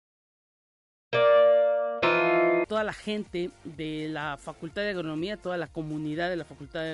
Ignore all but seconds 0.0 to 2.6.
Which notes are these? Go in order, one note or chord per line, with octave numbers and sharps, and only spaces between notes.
A#3 D5
E3 F3 D#4 F4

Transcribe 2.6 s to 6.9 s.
toda la gente de la Facultad de Agronomía, toda la comunidad de la Facultad de